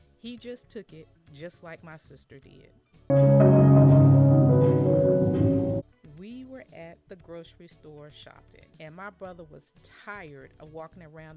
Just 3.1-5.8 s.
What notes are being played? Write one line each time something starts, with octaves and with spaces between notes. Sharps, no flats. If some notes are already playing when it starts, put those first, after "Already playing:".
Already playing: C#3 C#5
G#3
F#2 D#5
C#3
G#1 D#5
G#1
G#1 C#5
G#1
F#2 B4
F#2
D#3 C#5
F#2
A1
A1